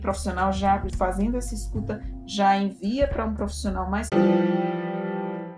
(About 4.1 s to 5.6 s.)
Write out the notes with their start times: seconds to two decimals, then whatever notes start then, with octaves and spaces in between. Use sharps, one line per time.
4.12 E3 F3 G3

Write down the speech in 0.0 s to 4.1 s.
profissional já fazendo essa escuta já envia para um profissional mais